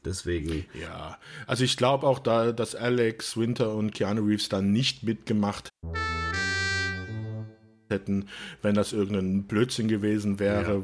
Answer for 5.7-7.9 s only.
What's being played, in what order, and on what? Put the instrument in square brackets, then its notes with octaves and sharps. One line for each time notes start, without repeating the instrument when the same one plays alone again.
[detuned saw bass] E2
[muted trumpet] A4
[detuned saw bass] E2
[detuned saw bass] F#2 [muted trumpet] G4
[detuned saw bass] F#2
A2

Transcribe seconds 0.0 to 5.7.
Deswegen. Ja, also ich glaube auch da, dass Alex Winter und Keanu Reeves dann nicht mitgemacht